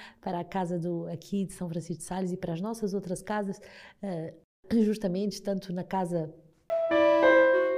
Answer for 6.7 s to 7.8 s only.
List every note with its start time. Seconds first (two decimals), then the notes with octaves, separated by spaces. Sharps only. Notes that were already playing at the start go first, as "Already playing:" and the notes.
Already playing: E5
6.91 E4 D5
7.23 C5
7.53 F#4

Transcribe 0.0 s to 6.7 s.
para a casa do aqui de São Francisco de Sales e para as nossas outras casas, eh, justamente tanto na casa